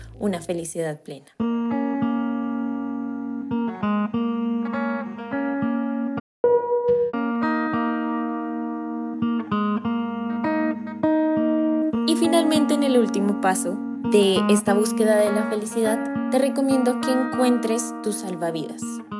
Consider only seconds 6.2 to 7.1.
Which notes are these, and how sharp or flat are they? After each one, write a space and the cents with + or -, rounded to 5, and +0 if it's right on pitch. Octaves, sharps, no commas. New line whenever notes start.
B4 -45